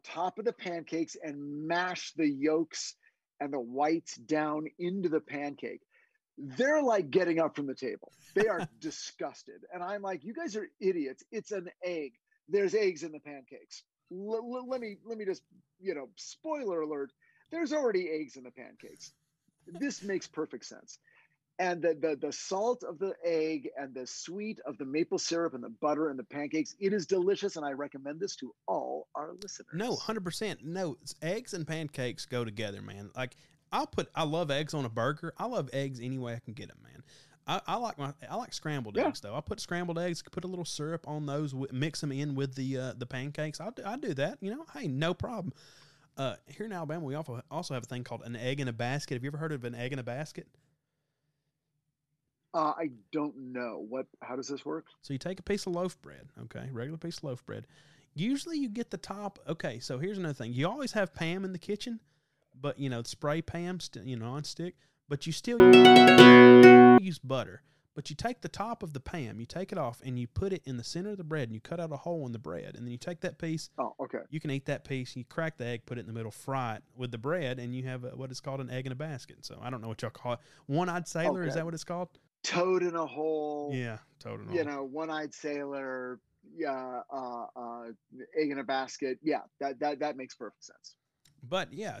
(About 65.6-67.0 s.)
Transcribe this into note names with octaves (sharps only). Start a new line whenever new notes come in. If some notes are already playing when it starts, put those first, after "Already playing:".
Already playing: B2 F#3 B3
E5
F#5
E5
C#5
B2 B3 B4
F#4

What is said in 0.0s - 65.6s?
top of the pancakes and mash the yolks and the whites down into the pancake. They're like getting up from the table. They are disgusted. And I'm like, you guys are idiots. It's an egg. There's eggs in the pancakes. L- l- let me let me just, you know, spoiler alert, there's already eggs in the pancakes. This makes perfect sense. And the, the the salt of the egg and the sweet of the maple syrup and the butter and the pancakes, it is delicious. And I recommend this to all our listeners. No, hundred percent. No, it's eggs and pancakes go together, man. Like I'll put, I love eggs on a burger. I love eggs any way I can get them, man. I, I like my, I like scrambled Yeah. eggs though. I put scrambled eggs, put a little syrup on those, mix them in with the uh, the pancakes. I do, I do that. You know, hey, no problem. Uh, here in Alabama, we also also have a thing called an egg in a basket. Have you ever heard of an egg in a basket? Uh, I don't know what. How does this work? So you take a piece of loaf bread, okay, regular piece of loaf bread. Usually you get the top. Okay, so here's another thing. You always have Pam in the kitchen, but you know spray Pam, st- you know non-stick, but you still